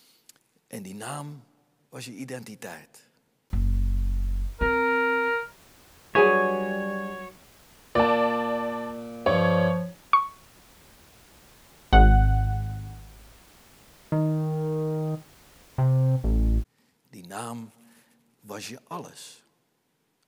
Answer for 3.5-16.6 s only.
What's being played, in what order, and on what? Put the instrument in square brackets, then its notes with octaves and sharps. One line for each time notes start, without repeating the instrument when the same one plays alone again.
[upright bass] F#1
[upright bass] C4 [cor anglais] A#4
[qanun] F#3 B4 [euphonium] G3 [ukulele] D4 G#4 G#5 [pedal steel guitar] C#5
[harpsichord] A#2 [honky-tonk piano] D5 A5
[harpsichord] G2 [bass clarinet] F3 [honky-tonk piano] C#5
[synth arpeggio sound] C#6
[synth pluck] G#1 F#5
[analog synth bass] D#3
C3
A1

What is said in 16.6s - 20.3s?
Die naam was je alles.